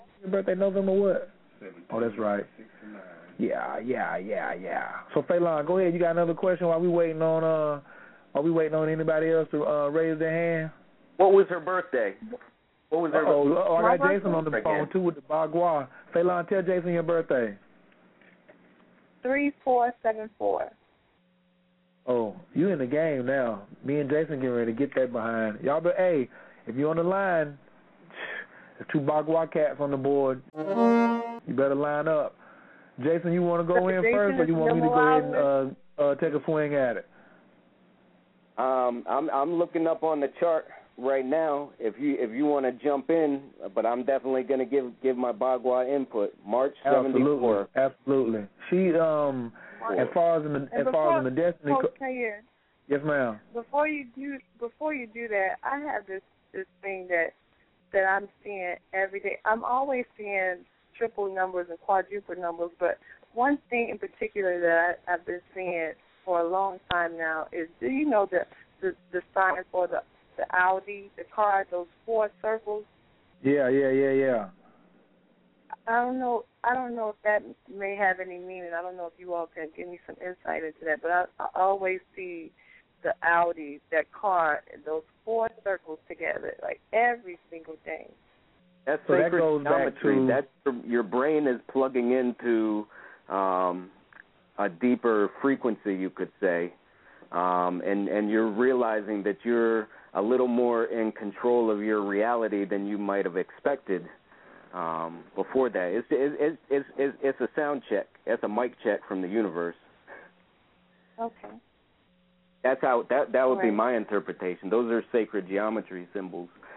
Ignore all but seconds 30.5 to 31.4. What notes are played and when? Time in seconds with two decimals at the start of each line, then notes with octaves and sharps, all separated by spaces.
30.56 D#3
30.65 G3
30.74 A#3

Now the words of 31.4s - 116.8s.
You better line up. Jason, you want to go in Jason first, or is you want me to go ahead and uh, uh, take a swing at it? Um, I'm I'm looking up on the chart right now. If you if you want to jump in, but I'm definitely going to give give my Bagua input. March Absolutely, 74. absolutely. She um, as far as in the, And as before, far as in the destiny, Coach co- Khayr, yes, ma'am. before you do before you do that, I have this this thing that that I'm seeing every day. I'm always seeing triple numbers and quadruple numbers, but one thing in particular that I, I've been seeing for a long time now is do you know the the, the sign for the the Audi, the car, those four circles? Yeah, yeah, yeah, yeah. I don't know. I don't know if that may have any meaning. I don't know if you all can give me some insight into that. But I, I always see the Audi, that car, and those four circles together, like every single day. That's So that sacred goes back geometry. to- That's your, your brain is plugging into um, a deeper frequency, you could say, um, and and you're realizing that you're a little more in control of your reality than you might have expected um, before that. It's it's it's it's it's a sound check. It's a mic check from the universe. Okay. That's how that that would be my interpretation. Those are sacred geometry symbols